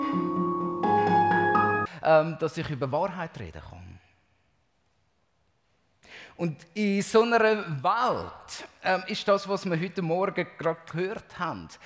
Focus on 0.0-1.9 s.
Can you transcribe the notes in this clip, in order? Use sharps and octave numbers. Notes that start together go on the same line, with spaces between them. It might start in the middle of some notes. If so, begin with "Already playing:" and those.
Already playing: C#4 D#4 C#6
F3
F3
F3
G#2 G#5
F3 G#5
F3 G#6
G#2 D#6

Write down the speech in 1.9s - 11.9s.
ähm, dass ich über Wahrheit reden kann. Und in so einer Welt ähm, ist das, was wir heute Morgen gerade gehört haben,